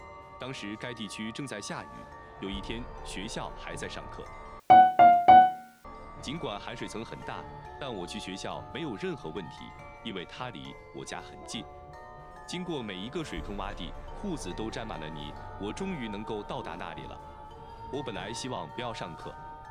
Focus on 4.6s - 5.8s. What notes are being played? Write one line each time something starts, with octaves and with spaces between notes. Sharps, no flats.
F#5
F5
F#5